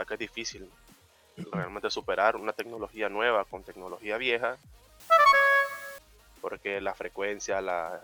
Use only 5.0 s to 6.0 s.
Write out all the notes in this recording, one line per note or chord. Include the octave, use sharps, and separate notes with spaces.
E5
D5
C#6
C#5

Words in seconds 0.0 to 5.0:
que es difícil realmente superar una tecnología nueva con tecnología vieja,